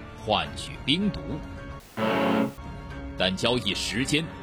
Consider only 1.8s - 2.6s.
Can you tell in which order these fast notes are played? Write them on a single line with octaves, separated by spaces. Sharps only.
A2 F#3 A3 C#3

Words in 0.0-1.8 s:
换取冰毒，